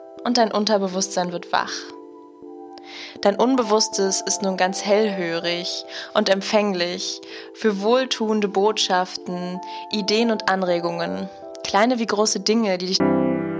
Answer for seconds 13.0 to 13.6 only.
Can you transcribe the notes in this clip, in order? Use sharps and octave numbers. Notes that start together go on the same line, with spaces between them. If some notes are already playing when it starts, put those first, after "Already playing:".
Already playing: G2 E3 G3 C4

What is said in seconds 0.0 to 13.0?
und dein Unterbewusstsein wird wach. Dein Unbewusstes ist nun ganz hellhörig und empfänglich für wohltuende Botschaften, Ideen und Anregungen, kleine wie große Dinge, die dich